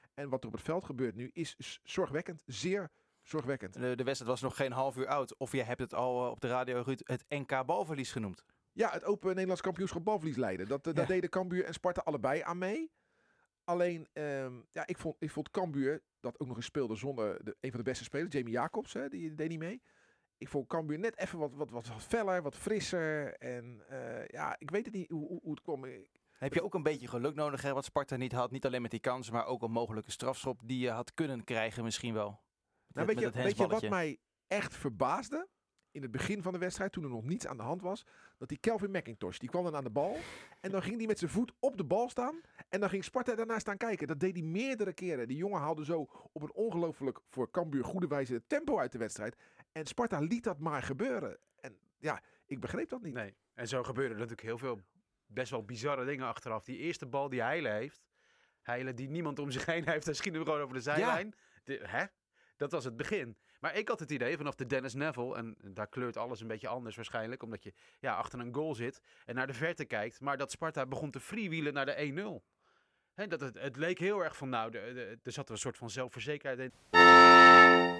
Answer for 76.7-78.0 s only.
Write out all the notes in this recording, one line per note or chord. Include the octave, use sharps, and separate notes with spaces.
F2 A4 A#5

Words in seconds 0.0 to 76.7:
En wat er op het veld gebeurt nu is zorgwekkend. Zeer zorgwekkend. De, de wedstrijd was nog geen half uur oud. Of je hebt het al eh, op de radio, Ruud, het NK balverlies genoemd. Ja, het Open Nederlands kampioenschap balverlies leiden. Dat, eh, Ja. deden Cambuur en Sparta allebei aan mee. Alleen, ehm, ja, ik vond, ik vond Cambuur, dat ook nog eens speelde zonder de, een van de beste spelers, Jamie Jacobs, hè, die deed niet mee. Ik vond Cambuur net even wat, wat, wat, wat feller, wat frisser. En eh, ja, ik weet het niet hoe, hoe, hoe het kwam. Heb je ook een beetje geluk nodig, hè, wat Sparta niet had. Niet alleen met die kansen, maar ook een mogelijke strafschop die je had kunnen krijgen misschien wel. Nou, weet, je, met weet je wat mij echt verbaasde? In het begin van de wedstrijd, toen er nog niets aan de hand was, dat die Kelvin McIntosh, die kwam dan aan de bal. En dan ging hij met zijn voet op de bal staan. En dan ging Sparta daarna staan kijken. Dat deed hij meerdere keren. Die jongen haalde zo op een ongelooflijk voor Cambuur goede wijze het tempo uit de wedstrijd. En Sparta liet dat maar gebeuren. En ja, ik begreep dat niet. Nee. En zo gebeuren er natuurlijk heel veel best wel bizarre dingen achteraf. Die eerste bal die Heile heeft. Heile die niemand om zich heen heeft. Hij schiet hem gewoon over de zijlijn. De- hè? Dat was het begin. Maar ik had het idee vanaf de Dennis Neville, en daar kleurt alles een beetje anders waarschijnlijk, omdat je ja, achter een goal zit en naar de verte kijkt, maar dat Sparta begon te freewheelen naar de 1-0. Hè, dat het, het leek heel erg van, nou, er zat een soort van zelfverzekerdheid